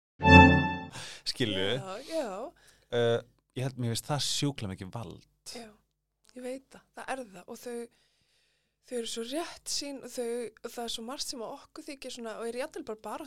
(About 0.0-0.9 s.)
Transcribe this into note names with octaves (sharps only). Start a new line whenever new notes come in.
F2 D3 F#3 A3 C4 A5